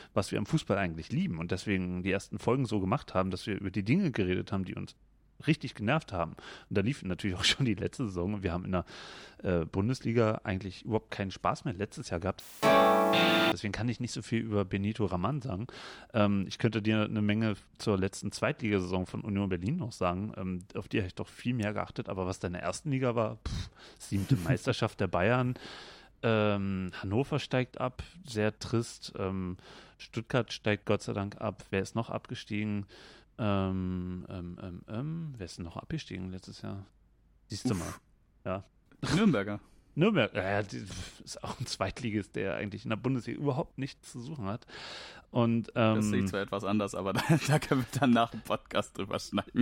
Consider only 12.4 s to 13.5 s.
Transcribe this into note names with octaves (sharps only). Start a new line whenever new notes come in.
G2 A3 C#4 E4 D5 G5
F3 B3